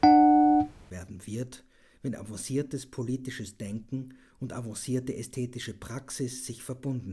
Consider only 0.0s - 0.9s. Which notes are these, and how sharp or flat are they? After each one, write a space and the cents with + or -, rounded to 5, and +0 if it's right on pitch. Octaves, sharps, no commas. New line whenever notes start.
D4 +30 F#5 +0